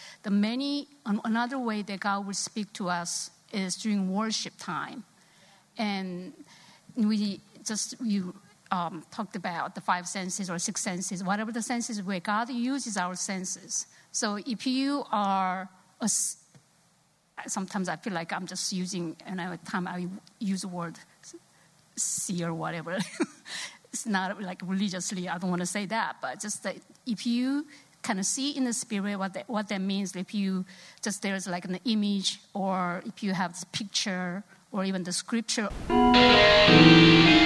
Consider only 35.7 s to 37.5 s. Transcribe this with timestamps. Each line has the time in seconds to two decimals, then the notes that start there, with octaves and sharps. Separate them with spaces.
35.90 B3 F4 G#4 F#5
36.15 G#3 F4 B4
36.30 D#3 G#3 G#4 A#4 D#5 F5 C6
36.68 A#2 E3 F#3 B3 D#4 E4 G4 A4
37.26 D#4 E4 F5 G#5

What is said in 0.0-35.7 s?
The many another way that God will speak to us is during worship time, and we just you um, talked about the five senses or six senses, whatever the senses where God uses our senses. So if you are a sometimes I feel like I'm just using, and every time I use the word see or whatever, it's not like religiously, I don't want to say that, but just that if you kind of see in the spirit what that, what that means, if you just there's like an image or if you have this picture or even the scripture